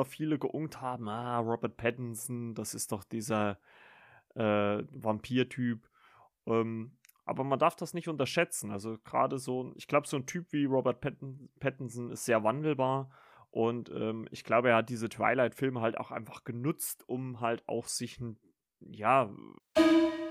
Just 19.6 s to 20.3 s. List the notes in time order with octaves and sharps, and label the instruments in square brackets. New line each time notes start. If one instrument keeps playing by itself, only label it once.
[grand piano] D#4 [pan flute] E4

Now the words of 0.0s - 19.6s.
viele geungt haben, ah, Robert Pattinson, das ist doch dieser äh, Vampir-Typ. Ähm, aber man darf das nicht unterschätzen. Also gerade so, ich glaube, so ein Typ wie Robert Pattin Pattinson ist sehr wandelbar. Und ähm, ich glaube, er hat diese Twilight-Filme halt auch einfach genutzt, um halt auch sich ein ja,